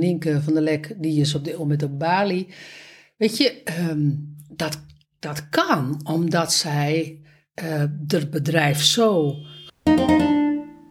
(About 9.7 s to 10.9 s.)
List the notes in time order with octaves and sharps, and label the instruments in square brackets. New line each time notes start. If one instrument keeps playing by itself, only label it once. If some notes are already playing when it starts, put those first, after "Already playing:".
[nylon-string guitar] D#4
C4
D#4
D4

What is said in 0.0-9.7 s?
Nienke van der Lek, die is op dit moment op Bali. Weet je, ehm, dat, dat kan omdat zij het bedrijf zo,